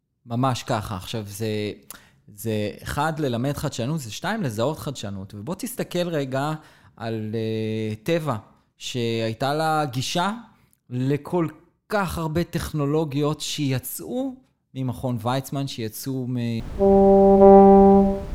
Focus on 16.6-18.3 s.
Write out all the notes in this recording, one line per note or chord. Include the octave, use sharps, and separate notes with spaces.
G3
G3